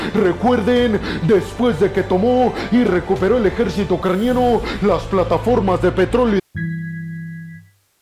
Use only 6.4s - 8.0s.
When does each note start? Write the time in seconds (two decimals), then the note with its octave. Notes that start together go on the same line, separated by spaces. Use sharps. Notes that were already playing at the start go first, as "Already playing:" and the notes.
6.55 G2 E3 G#6 B6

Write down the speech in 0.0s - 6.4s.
Recuerden, después de que tomó y recuperó el ejército ucraniano las plataformas de petróleo y